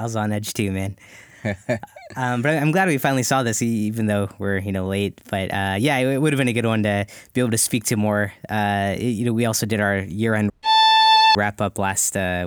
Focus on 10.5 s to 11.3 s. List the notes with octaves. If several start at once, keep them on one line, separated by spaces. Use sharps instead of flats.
A5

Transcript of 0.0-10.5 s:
was on edge too, man. um, but I'm glad we finally saw this, even though we're you know late. But uh, yeah, it would have been a good one to be able to speak to more. Uh, you know, we also did our year-end